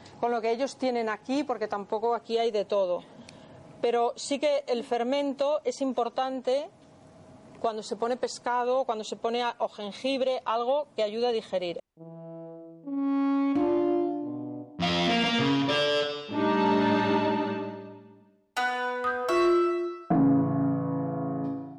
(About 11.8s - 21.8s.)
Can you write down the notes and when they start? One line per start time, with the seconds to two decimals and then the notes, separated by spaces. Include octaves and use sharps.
11.98 E3
12.85 C#4
13.55 D4 F4
14.23 B2
14.80 F2 F5
15.07 A#3
15.24 A#3
15.39 C#3
15.69 A4 D5
16.31 A2 G3 D4 D#4 A5
18.57 B3 B4
19.04 D#6 G6
19.29 F4 E5 C#6
20.10 A1 C#3